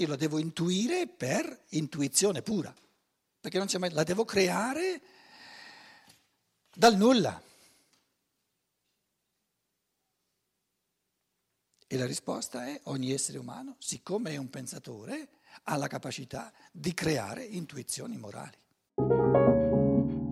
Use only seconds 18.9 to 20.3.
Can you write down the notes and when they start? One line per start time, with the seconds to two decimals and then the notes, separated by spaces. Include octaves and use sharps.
18.98 C2 G#4
19.10 A#4
19.19 G#4
19.23 C3 G3 G4
19.35 C#5
19.47 D#2 C#5
19.71 C#3 G#3
19.96 D#2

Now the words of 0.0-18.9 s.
io la devo intuire per intuizione pura, perché non c'è mai, la devo creare dal nulla. E la risposta è ogni essere umano, siccome è un pensatore, ha la capacità di creare intuizioni morali,